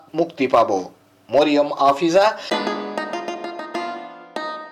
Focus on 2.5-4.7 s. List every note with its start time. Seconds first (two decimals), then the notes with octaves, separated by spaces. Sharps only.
2.51 D#3 G#3 B3 D4 B4
2.67 G#4
2.98 D#4
3.13 F4
3.28 F4
3.44 F4
3.59 D#4
3.74 F3 B3 D4 F4
4.36 D#4